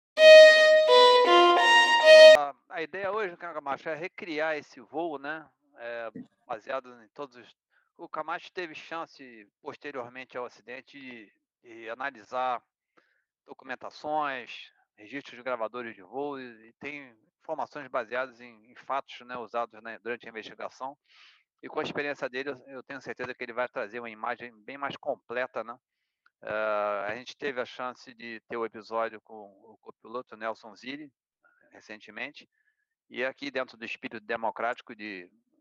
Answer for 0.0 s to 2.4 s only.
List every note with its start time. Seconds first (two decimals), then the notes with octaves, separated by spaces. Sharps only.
0.20 D#5
0.89 B4
1.28 F4
1.60 A#5
2.03 D#5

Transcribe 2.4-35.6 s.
a ideia hoje, Camacho, é recriar esse voo, né? É, baseado em todos os. O Camacho teve chance, posteriormente ao acidente, de, de analisar documentações, registros de gravadores de voo e, e tem informações baseadas em, em fatos né, usados né, durante a investigação. E com a experiência dele, eu tenho certeza que ele vai trazer uma imagem bem mais completa, né? Uh, a gente teve a chance de ter o episódio com o copiloto Nelson Zilli, recentemente, e aqui dentro do espírito democrático de